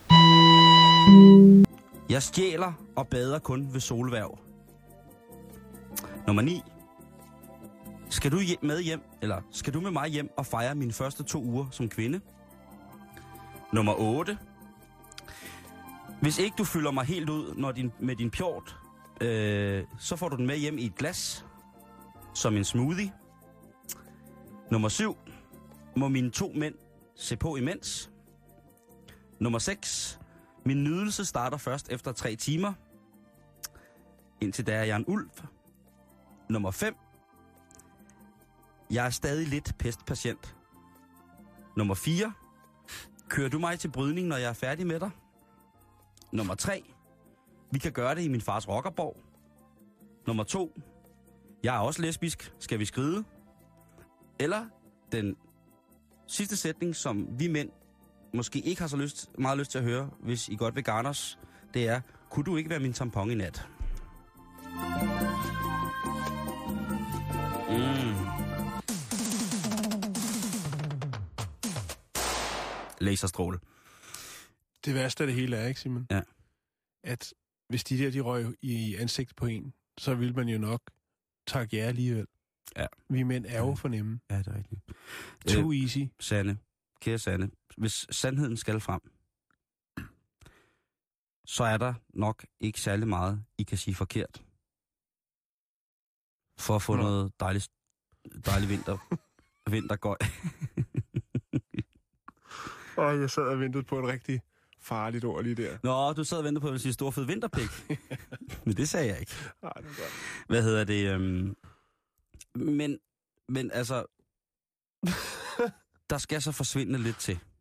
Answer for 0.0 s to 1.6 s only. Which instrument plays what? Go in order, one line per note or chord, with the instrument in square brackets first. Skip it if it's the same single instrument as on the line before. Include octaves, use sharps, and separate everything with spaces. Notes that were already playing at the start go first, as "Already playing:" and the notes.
[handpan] E3 [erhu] B5
[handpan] G3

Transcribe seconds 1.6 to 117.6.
Jeg stjæler og bader kun ved solværv. Nummer 9. Skal du hjem- med hjem, eller skal du med mig hjem og fejre mine første to uger som kvinde? Nummer 8. Hvis ikke du fylder mig helt ud når din, med din pjort, øh, så får du den med hjem i et glas, som en smoothie. Nummer 7. Må mine to mænd Se på imens. Nummer 6. Min nydelse starter først efter 3 timer. Indtil da er jeg en ulv. Nummer 5. Jeg er stadig lidt pestpatient. Nummer 4. Kører du mig til brydning, når jeg er færdig med dig? Nummer 3. Vi kan gøre det i min fars rockerborg. Nummer 2. Jeg er også lesbisk. Skal vi skride? Eller den sidste sætning, som vi mænd måske ikke har så lyst, meget lyst til at høre, hvis I godt vil garne os, det er, kunne du ikke være min tampon i nat? Mm. Laserstråle. Det værste af det hele er, ikke Simon? Ja. At hvis de der, de røg i ansigt på en, så vil man jo nok takke jer alligevel. Ja. Vi mænd er jo fornemme. Ja, det er rigtigt. Too easy. Sande, kære Sande, hvis sandheden skal frem, så er der nok ikke særlig meget, I kan sige forkert. For at få Nå. noget dejligt, dejlig vinter, vintergøj. Og jeg sad og ventede på et rigtig farligt ord lige der. Nå, du sad og ventede på at sige stor fed vinterpik. Men det sagde jeg ikke. Nej, det var godt. Hvad hedder det? Øhm... Men, men altså, der skal så forsvinde lidt til.